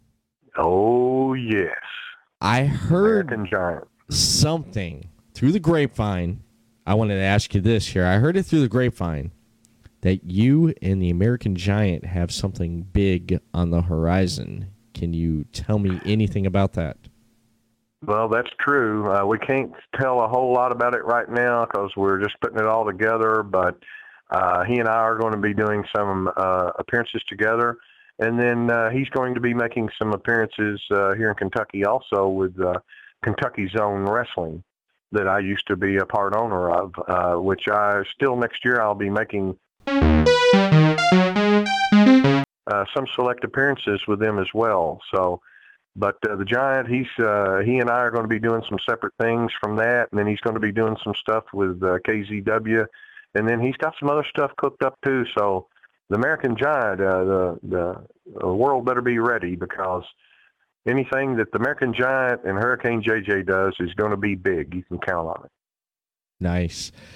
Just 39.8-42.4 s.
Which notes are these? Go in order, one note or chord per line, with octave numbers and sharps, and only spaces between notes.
C#4
D#2
B4
G3
D#3
F5
F#3
G#3
G5
G#3
C4
C#3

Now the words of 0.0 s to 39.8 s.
Oh, yes. I heard something through the grapevine. I wanted to ask you this here. I heard it through the grapevine that you and the American Giant have something big on the horizon. Can you tell me anything about that? Well, that's true. Uh, we can't tell a whole lot about it right now because we're just putting it all together. But uh, he and I are going to be doing some uh, appearances together, and then uh, he's going to be making some appearances uh, here in Kentucky also with uh, Kentucky Zone Wrestling that I used to be a part owner of. Uh, which I still next year I'll be making